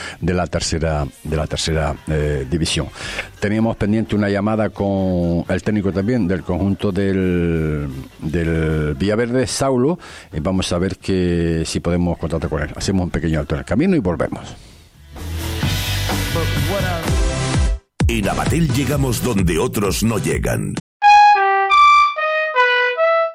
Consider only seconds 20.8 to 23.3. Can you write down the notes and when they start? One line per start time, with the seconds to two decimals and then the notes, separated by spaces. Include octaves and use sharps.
21.03 G#5
21.35 G4
21.70 D6
22.17 D#5
22.55 B4
22.97 E5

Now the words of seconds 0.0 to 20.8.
de la tercera, de la tercera eh, división. Teníamos pendiente una llamada con el técnico también del conjunto del, del Villaverde, Saulo, y vamos a ver que si podemos contactar con él. Hacemos un pequeño alto en el camino y volvemos. En Abatel llegamos donde otros no llegan.